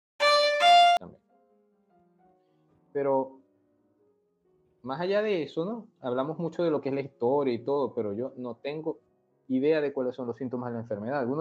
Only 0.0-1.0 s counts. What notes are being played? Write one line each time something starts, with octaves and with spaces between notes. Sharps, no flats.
D5
F5